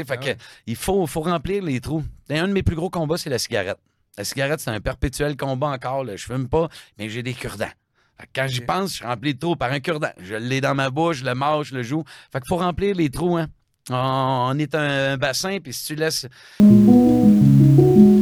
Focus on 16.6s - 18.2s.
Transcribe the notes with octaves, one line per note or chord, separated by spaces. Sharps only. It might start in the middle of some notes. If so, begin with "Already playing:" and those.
Already playing: G#3
A#2
B3
D#4
G#3
C#3
D#4
F#4
G#3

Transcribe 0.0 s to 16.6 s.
Fait Ah ouais. que, il faut, faut remplir les trous. Et un de mes plus gros combats, c'est la cigarette. La cigarette, c'est un perpétuel combat encore. Là. Je fume pas, mais j'ai des cure-dents. Fait que Quand j'y pense, je remplis le trou par un cure-dent. Je l'ai dans ma bouche, je le mange, je le joue. Fait qu'il faut remplir les trous, hein. On est un bassin, puis si tu laisses,